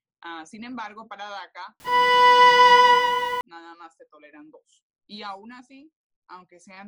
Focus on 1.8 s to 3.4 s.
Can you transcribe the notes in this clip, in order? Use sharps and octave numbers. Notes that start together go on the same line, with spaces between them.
B4 B5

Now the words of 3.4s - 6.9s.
nada más te toleran dos. Y aún así, aunque sean